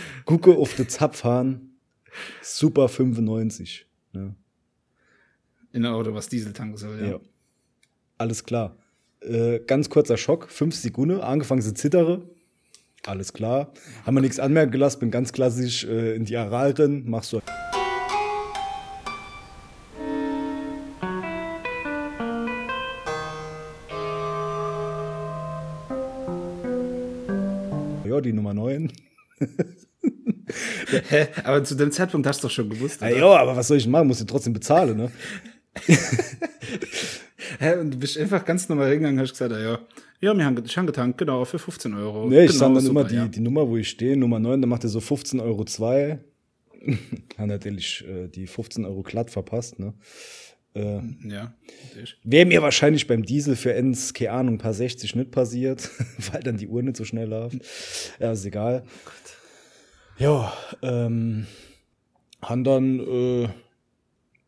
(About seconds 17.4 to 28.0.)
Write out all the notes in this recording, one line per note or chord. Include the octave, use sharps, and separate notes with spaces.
F5
F#4 G4 B4
G#4 C#6 D6
G5
D6
C#4 D#4 A4
F#3
E4
B4
D4
A#3
B4
C5
D#3
D#3 G#4 C5 D#5 E5 D6
C4
F3
B3
G3
D3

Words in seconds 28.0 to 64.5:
ja, die Nummer 9. Aber zu dem Zeitpunkt hast du doch schon gewusst, Ja, aber was soll ich denn machen? Muss ich trotzdem bezahlen, ne? Hä? Und du bist einfach ganz normal hingegangen und hast gesagt, ja, ja, wir haben, ich habe getankt, genau, für 15 Euro. Nee, ich genau, sag dann super, immer die, ja. die Nummer, wo ich stehe, Nummer 9, dann macht er so 15 Euro 2. Hat natürlich äh, die 15 Euro glatt verpasst, ne? Äh, Ja. Wäre mir wahrscheinlich beim Diesel für Ends, keine Ahnung, ein paar 60 nicht passiert, weil dann die Uhr nicht so schnell läuft. Ja, ist egal. Ja, ähm, haben dann, äh,